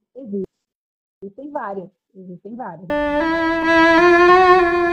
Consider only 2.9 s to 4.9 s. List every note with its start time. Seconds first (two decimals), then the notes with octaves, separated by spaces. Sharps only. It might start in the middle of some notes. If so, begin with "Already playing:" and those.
Already playing: D4
3.20 E4
3.66 E4
3.97 F4
4.28 F#4
4.59 F4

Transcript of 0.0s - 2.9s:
Existe. Existem várias, existem várias.